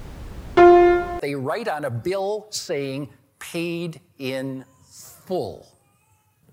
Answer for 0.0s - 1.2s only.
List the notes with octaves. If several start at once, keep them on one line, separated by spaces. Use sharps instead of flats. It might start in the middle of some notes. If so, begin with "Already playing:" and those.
F4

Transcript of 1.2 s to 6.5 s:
they write on a bill saying, paid in full.